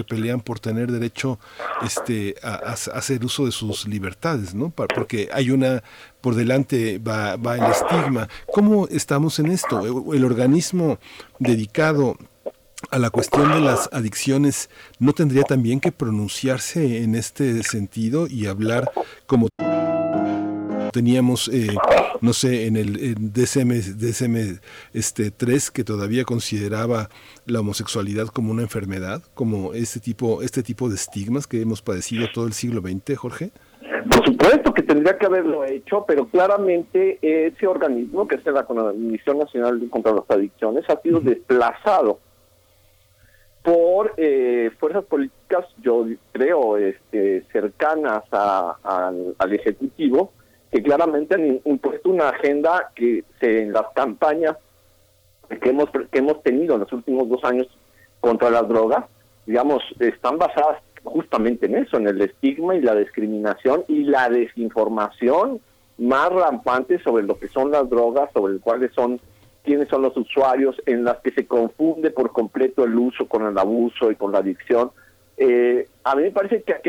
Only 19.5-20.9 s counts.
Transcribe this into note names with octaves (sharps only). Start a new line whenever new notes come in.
G#2 E3 B3 E5
E5
G#2 F3 G#3 F5
G#3 C4